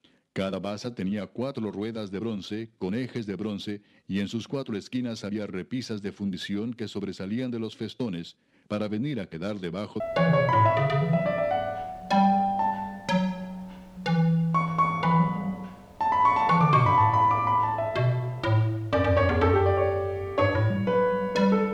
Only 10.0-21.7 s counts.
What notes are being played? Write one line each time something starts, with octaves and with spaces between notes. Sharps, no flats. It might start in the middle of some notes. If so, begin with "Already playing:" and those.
Already playing: E5
E3 C#5
C#3 C#5
B2
B5
A2
E5
C#3
C#3
E3
F#3 E5
D5
E5
F#5
G3 G5
A5
F#3
E3
C#6
C#6
E3 B5
F#3
G3
F#3
A5
B5
C#6
A5
E3 C#6
D3 D6
B2 C#6
G2 B5
A2 A5
B5
D6
B5
A5
E5
B2
A2
F#2 D5
F#2
F#2 C#5
E2
F#2 A4
G4
D5
C#5
G2 C#5
A2
G3
F#3 B4
G3
G3 B4
A4